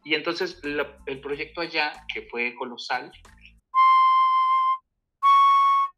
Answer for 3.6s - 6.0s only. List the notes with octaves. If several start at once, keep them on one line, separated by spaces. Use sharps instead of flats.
C6
C#6